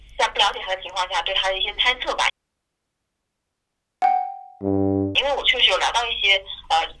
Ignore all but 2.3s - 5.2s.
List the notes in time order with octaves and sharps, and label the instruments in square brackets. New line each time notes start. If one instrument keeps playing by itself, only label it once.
[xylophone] F#5 G5
[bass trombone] G2